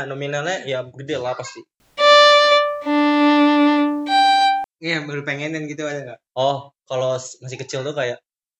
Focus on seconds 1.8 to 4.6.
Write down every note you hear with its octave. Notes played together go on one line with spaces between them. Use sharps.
D5
D4
G5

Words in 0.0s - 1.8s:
Nominalnya ya gede lah pasti.